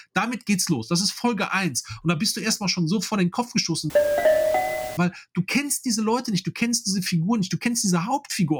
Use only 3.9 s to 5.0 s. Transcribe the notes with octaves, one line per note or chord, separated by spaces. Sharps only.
D5
F5
D#5
F#5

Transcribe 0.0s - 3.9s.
Damit geht's los. Das ist Folge eins Und da bist du erstmal schon so vor den Kopf gestoßen,